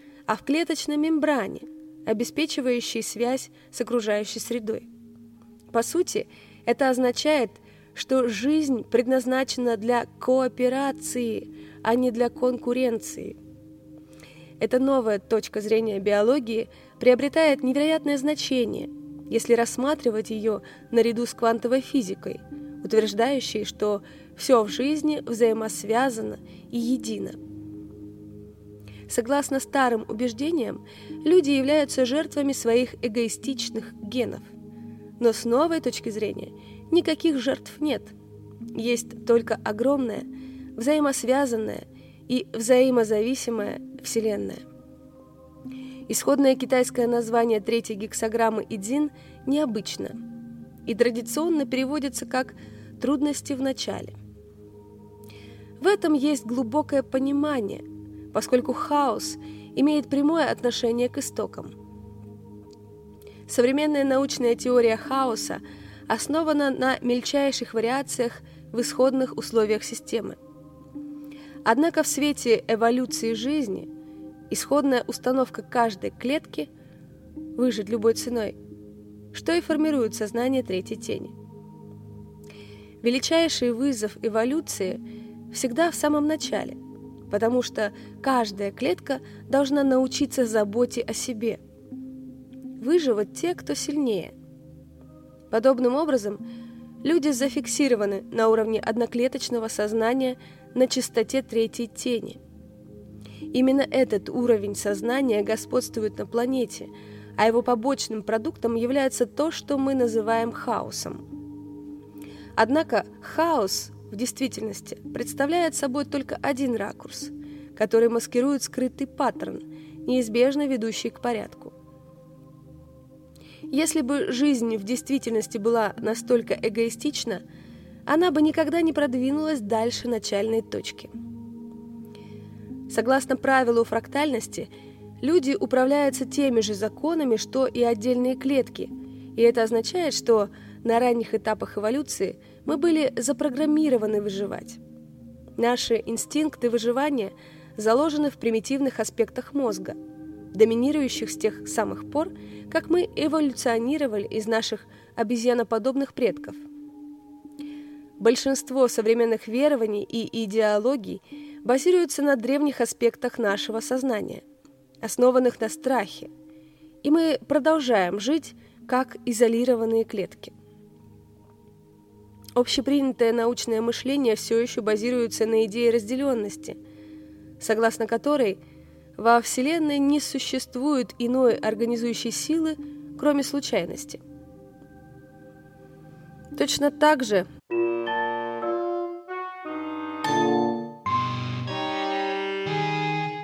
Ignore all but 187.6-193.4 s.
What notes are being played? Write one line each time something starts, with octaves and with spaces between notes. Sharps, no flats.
A#2 F4 E7
A5 A6 G7
F4 D5 E6
F#4
G2 D#4
A#2 D3 A5
G2 B2 C6
G3 D#4 G4 C#5
D#3 G#4